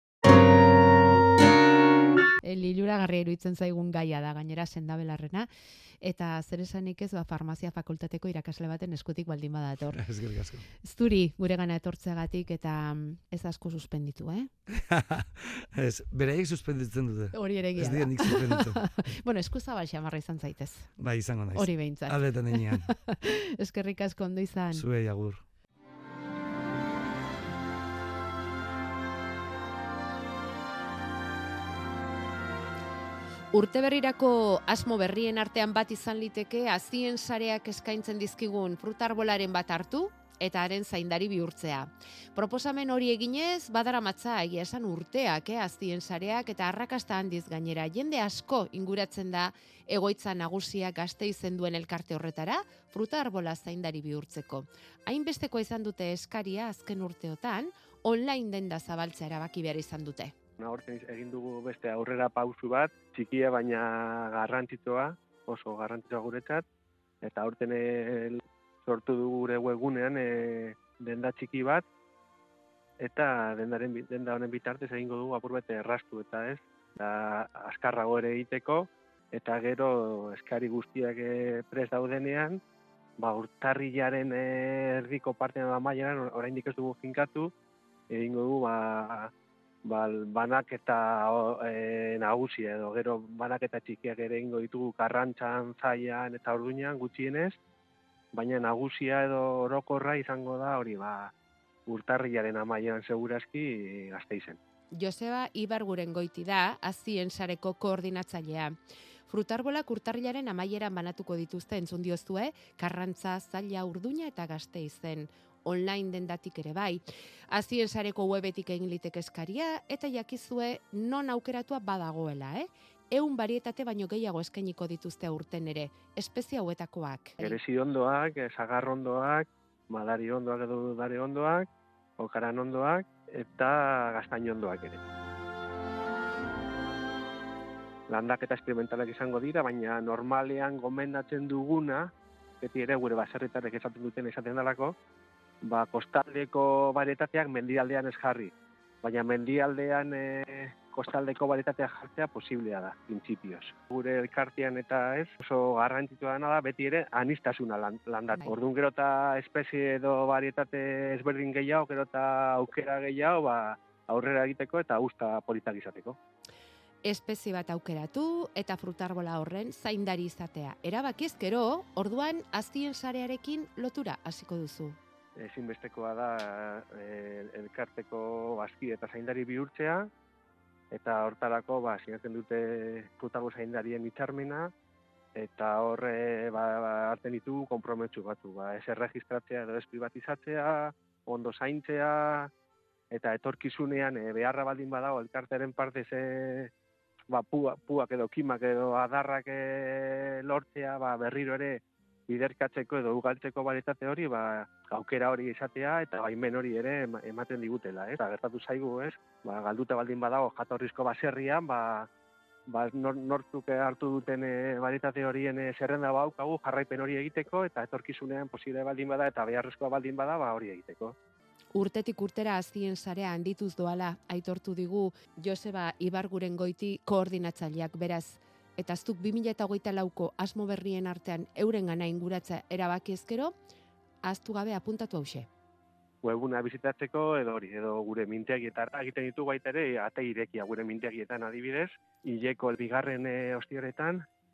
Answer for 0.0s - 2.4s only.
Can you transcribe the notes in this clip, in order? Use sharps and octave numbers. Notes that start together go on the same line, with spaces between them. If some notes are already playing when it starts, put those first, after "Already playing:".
G2 C#3 F#3 C4 A#4 C#5 A#5
C#3 D4 F#4
F#4 F6 A6